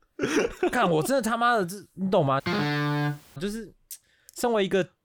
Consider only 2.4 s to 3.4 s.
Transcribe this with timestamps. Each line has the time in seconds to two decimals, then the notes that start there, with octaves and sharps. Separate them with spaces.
2.47 F3
2.53 G#3
2.59 D3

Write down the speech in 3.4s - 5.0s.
就是身为一个